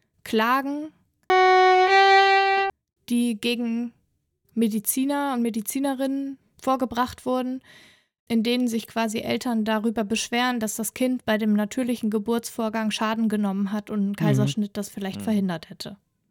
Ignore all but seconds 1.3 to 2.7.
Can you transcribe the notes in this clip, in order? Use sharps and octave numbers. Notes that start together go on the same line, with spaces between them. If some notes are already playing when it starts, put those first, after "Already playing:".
Already playing: F#4
G4